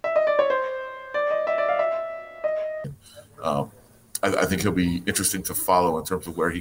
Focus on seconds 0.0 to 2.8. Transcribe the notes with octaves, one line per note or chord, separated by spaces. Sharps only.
E5
D#5
D5
C#5
C5
D5
D#5
E5
D5
F5
E5
D#5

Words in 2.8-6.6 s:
and um, I, I, think he'll be interesting to follow in terms of where he